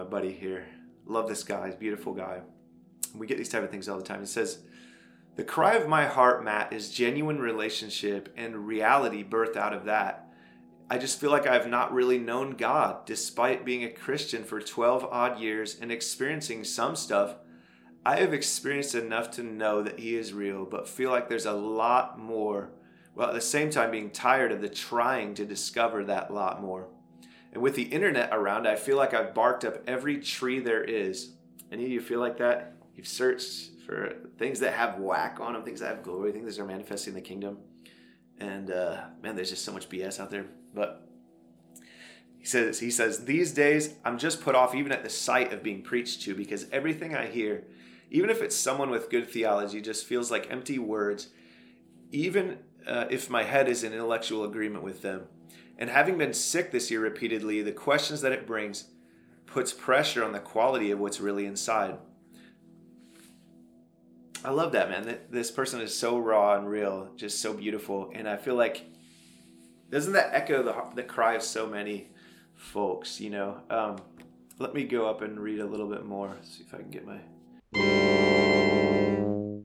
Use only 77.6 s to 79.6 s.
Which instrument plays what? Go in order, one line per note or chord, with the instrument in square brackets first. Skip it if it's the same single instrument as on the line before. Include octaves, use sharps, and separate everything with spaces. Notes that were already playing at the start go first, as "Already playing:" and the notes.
[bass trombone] D2 [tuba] G#2 [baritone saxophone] G3 [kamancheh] C6